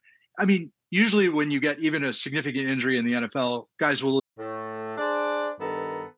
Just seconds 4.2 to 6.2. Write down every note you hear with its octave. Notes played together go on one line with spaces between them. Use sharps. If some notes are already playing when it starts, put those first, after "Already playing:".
A2 A3
D4 G#4 C5 D5
G2 D#3 B3 A4 A#5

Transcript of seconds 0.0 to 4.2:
I mean, usually when you get even a significant injury in the NFL, guys will